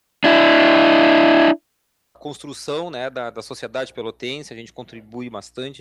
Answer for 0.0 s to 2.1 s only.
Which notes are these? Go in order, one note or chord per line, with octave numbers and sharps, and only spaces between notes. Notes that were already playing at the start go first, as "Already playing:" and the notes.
D4 E4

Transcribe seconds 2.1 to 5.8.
construção né, da, da sociedade pelotense, a gente contribui bastante,